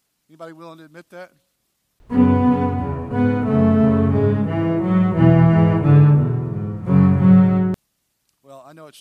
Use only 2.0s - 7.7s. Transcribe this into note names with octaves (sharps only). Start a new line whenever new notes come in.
F#2 C#3 B3
F#2 C#3
E2 C#3
G#2 B3
C#3 A3
F#2
F#2 C#3
G#2 G#3
G#2 E3
G#2 F#3
E2 B2 E3
G#2
G#2 D3
E2 B2
G#2
F#2 C#3 F#3
G#2 F#3